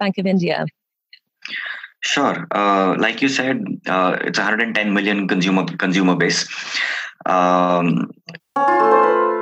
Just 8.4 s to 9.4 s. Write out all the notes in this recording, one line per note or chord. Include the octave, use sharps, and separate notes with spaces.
C#4
F4
A3
C5
B4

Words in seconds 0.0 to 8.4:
Bank of India? Sure. Uh, like you said, uh, it's 110 million consumer consumer base. Um,